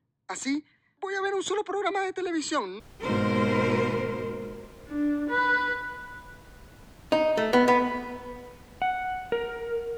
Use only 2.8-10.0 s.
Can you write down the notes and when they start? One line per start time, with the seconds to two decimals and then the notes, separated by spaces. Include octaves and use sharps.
3.04 D#2 G#2 B2 A#4 C5
4.88 D4
5.30 B4
7.12 D#4
7.37 A3
7.53 B3
7.68 B3
8.82 F#5
9.32 A#4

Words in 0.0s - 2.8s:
Así voy a ver un solo programa de televisión.